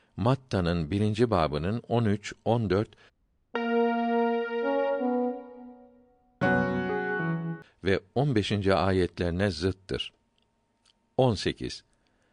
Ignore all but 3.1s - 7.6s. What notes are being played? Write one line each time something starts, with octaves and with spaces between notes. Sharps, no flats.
A#3 A#4
C#4
B3
C2 F#2 F#3 B3 C#4 F#4
G#4
E3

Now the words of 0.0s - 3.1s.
Matta'nın birinci babının 13, 14